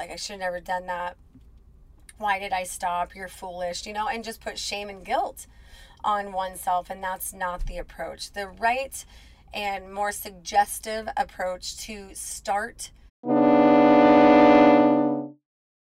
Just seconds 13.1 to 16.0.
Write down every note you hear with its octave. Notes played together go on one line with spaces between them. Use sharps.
C#3 B3 D4 D#4